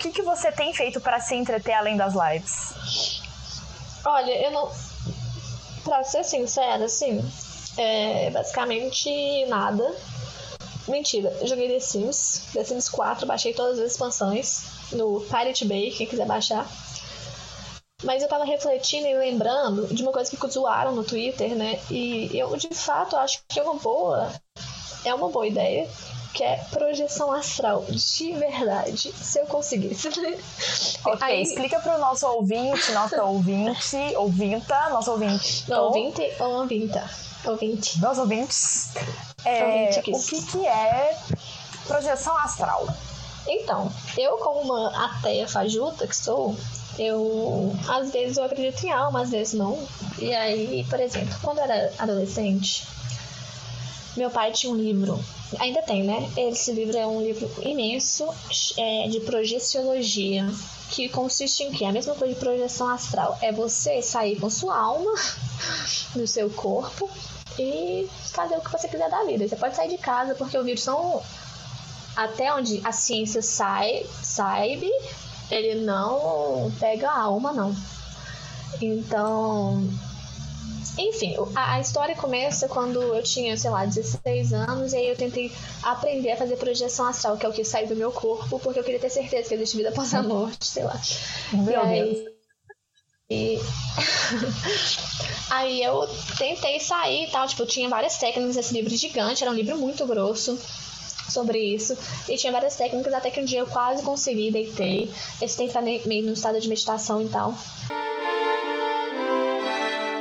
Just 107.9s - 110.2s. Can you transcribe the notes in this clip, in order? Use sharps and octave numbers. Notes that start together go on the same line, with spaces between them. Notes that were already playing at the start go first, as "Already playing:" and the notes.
Already playing: D4 A4 A#4
D4 F4 A4 A#4
D4 A4
C4 E4 G4 C5
A3 D4 G4 E5